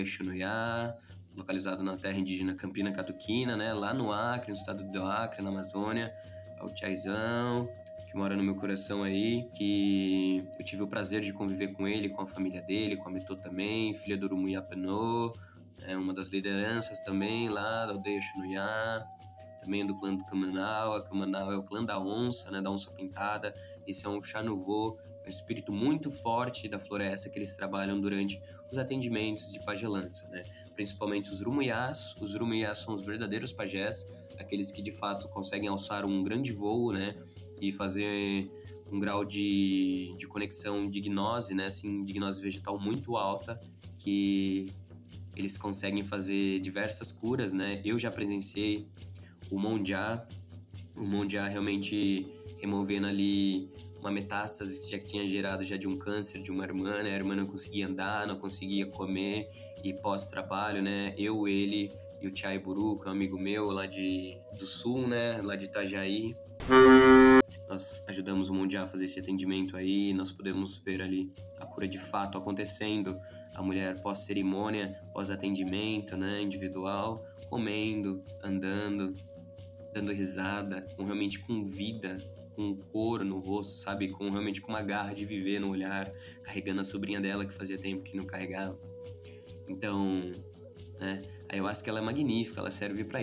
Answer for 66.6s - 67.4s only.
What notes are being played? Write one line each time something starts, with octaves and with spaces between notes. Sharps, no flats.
C3
C3